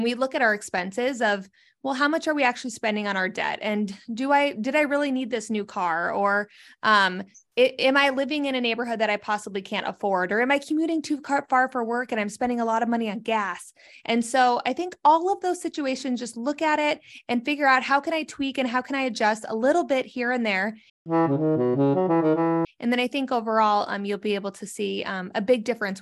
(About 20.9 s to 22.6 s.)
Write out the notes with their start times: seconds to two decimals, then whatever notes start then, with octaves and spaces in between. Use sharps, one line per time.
21.09 E3
21.27 C#3
21.37 D#3
21.57 B2
21.75 C#3
21.95 F#3
22.08 E3
22.21 D#3
22.35 E3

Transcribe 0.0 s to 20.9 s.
we look at our expenses of well how much are we actually spending on our debt? And do i did i really need this new car? Or um, it, am i living in a neighborhood that i possibly can't afford? Or am i commuting too far for work and i'm spending a lot of money on gas? And so i think all of those situations just look at it and figure out how can i tweak and how can i adjust a little bit here and there.